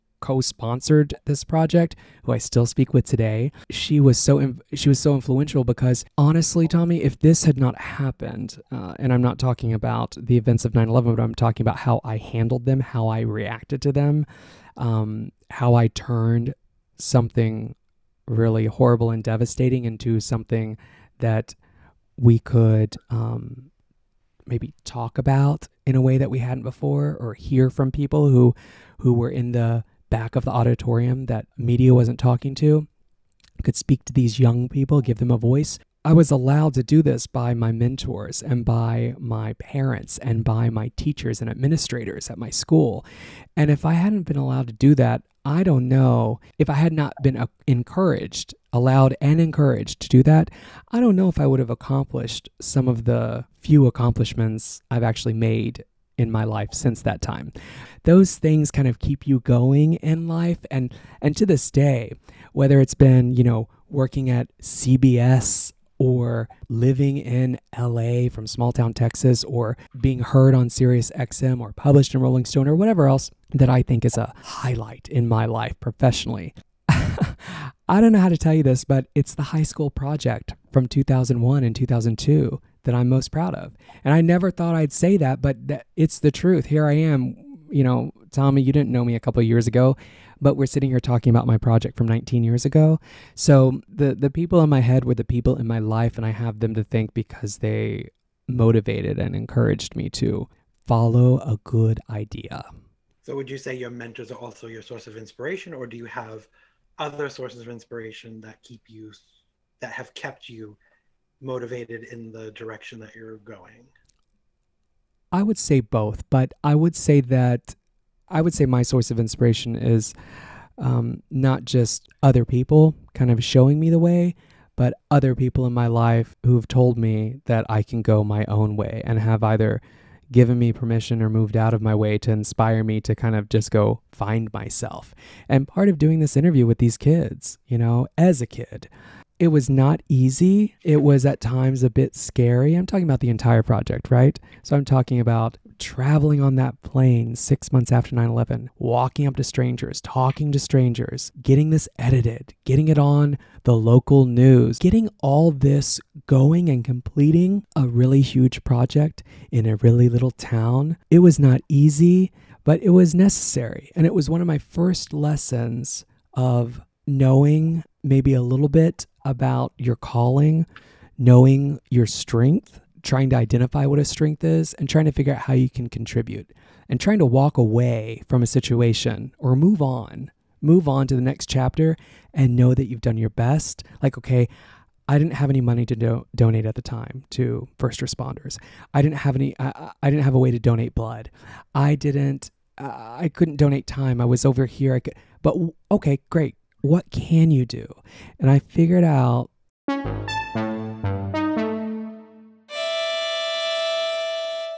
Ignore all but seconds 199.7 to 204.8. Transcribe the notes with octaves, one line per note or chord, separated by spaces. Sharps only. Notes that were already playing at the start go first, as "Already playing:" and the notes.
C#4
G#1
A5
A2
G2
D#4
A3
D5 E5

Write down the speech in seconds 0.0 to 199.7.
co-sponsored this project who I still speak with today. She was so she was so influential because honestly Tommy if this had not happened uh, and I'm not talking about the events of 9/11 but I'm talking about how I handled them how I reacted to them um, how I turned something really horrible and devastating into something that we could um, maybe talk about in a way that we hadn't before or hear from people who who were in the back of the auditorium that media wasn't talking to could speak to these young people give them a voice I was allowed to do this by my mentors and by my parents and by my teachers and administrators at my school. And if I hadn't been allowed to do that, I don't know if I had not been encouraged, allowed and encouraged to do that, I don't know if I would have accomplished some of the few accomplishments I've actually made in my life since that time. Those things kind of keep you going in life and and to this day, whether it's been, you know, working at CBS or living in LA from small town Texas or being heard on Sirius XM or published in Rolling Stone or whatever else that I think is a highlight in my life professionally. I don't know how to tell you this, but it's the high school project from 2001 and 2002 that I'm most proud of. And I never thought I'd say that, but that, it's the truth. Here I am, you know, Tommy, you didn't know me a couple years ago but we're sitting here talking about my project from 19 years ago. So the the people in my head were the people in my life, and I have them to thank because they motivated and encouraged me to follow a good idea. So would you say your mentors are also your source of inspiration, or do you have other sources of inspiration that keep you that have kept you motivated in the direction that you're going? I would say both, but I would say that I would say my source of inspiration is um, not just other people kind of showing me the way, but other people in my life who have told me that I can go my own way and have either given me permission or moved out of my way to inspire me to kind of just go find myself. And part of doing this interview with these kids, you know, as a kid, it was not easy. It was at times a bit scary. I'm talking about the entire project, right? So I'm talking about traveling on that plane six months after 9 11, walking up to strangers, talking to strangers, getting this edited, getting it on the local news, getting all this going and completing a really huge project in a really little town. It was not easy, but it was necessary. And it was one of my first lessons of knowing maybe a little bit about your calling, knowing your strength trying to identify what a strength is and trying to figure out how you can contribute and trying to walk away from a situation or move on, move on to the next chapter and know that you've done your best. Like, okay, I didn't have any money to do- donate at the time to first responders. I didn't have any. I, I didn't have a way to donate blood. I didn't. Uh, I couldn't donate time. I was over here. I could. But okay, great. What can you do? And I figured out